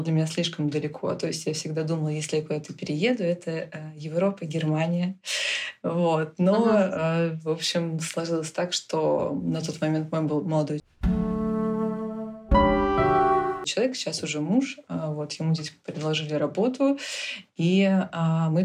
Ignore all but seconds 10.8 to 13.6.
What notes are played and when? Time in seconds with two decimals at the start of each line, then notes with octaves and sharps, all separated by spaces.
11.03 D3 F#3 A3
12.51 G#3 C#4 D4 G4 B5
12.98 D3 F#4 E5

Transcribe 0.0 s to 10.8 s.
для меня слишком далеко. То есть я всегда думала, если я куда-то перееду, это э, Европа, Германия. Вот. Но, ага. в общем, сложилось так, что на тот момент мой был молодой